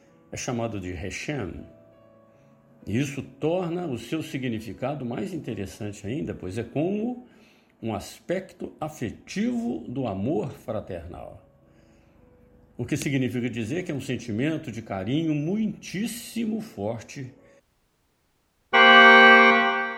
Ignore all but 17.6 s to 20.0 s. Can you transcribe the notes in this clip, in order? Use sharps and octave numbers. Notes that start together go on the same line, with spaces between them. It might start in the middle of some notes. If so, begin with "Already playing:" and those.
A#3 G4 C5 G5 C#6 F#6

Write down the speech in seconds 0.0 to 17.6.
é chamado de Rechem. Isso torna o seu significado mais interessante ainda, pois é como um aspecto afetivo do amor fraternal. O que significa dizer que é um sentimento de carinho muitíssimo forte,